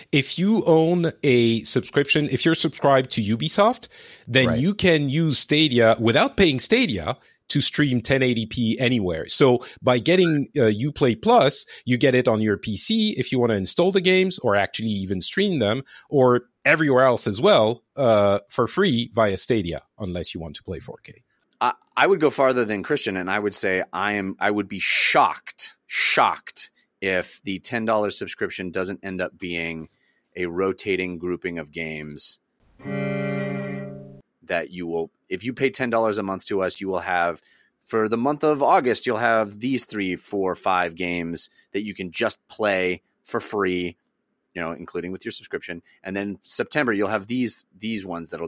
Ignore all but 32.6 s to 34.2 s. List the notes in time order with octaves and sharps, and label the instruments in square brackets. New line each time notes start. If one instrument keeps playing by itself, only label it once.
[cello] C#3 G3